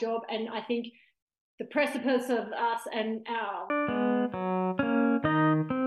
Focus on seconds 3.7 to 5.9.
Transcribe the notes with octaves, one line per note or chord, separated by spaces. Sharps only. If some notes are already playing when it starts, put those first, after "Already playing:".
Already playing: D4 D5
G#3 B3
F#3
A#3 C#4
D#3 D#4 D#5
C4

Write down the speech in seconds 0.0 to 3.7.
job and i think the precipice of us and our